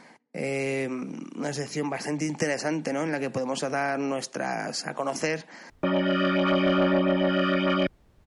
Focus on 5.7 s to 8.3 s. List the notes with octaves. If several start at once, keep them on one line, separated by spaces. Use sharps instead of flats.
F#3 C#4 D5 D#5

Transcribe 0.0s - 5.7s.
eh, una sección bastante interesante, ¿no? En la que podemos dar nuestras a conocer